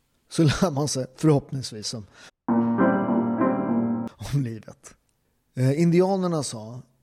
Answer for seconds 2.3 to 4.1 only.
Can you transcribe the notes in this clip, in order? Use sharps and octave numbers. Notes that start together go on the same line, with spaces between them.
A#2
G3 C4 E4
A#2
G3 C4 E4
A#2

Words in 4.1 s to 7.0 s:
om livet. Eh, indianerna sa